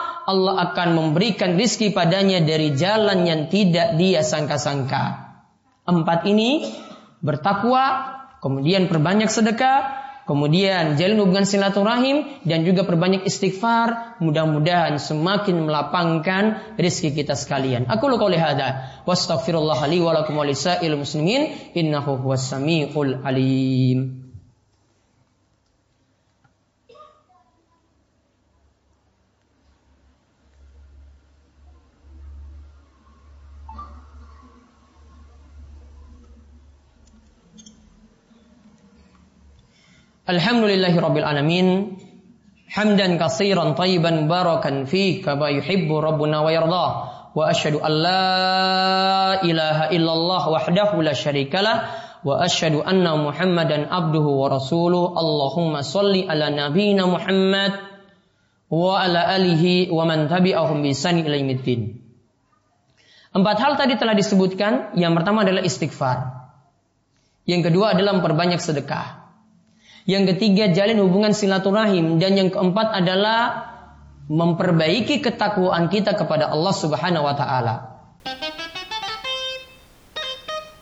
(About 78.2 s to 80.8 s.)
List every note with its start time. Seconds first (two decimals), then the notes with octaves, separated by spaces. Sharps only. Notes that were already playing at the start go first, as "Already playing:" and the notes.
78.26 C4
78.42 D#4
78.59 E4
78.75 F#4
78.91 A4
79.02 G4
79.08 A4
79.25 C5
80.17 D#5
80.24 C5
80.49 D#5